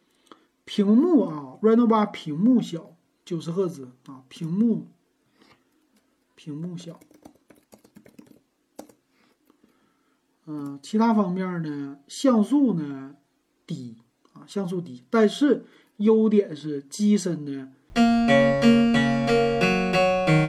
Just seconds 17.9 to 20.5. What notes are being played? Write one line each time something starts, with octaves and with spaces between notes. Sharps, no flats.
A#3
C#3
A#3
C#3
A#3
F#3
F#3
D#3